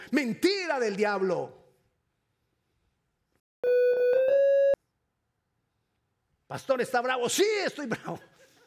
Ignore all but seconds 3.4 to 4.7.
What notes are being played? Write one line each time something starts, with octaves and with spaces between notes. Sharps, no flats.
B4
B4
C5
C#5